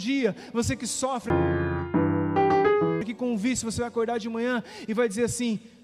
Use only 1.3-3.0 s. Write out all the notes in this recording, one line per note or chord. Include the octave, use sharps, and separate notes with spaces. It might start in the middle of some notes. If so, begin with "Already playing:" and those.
Already playing: F2 C#3 E3 F4
G2 E3
G4
G4
G#4
E3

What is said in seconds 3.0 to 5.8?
aqui com um vício, você vai acordar de manhã e vai dizer assim: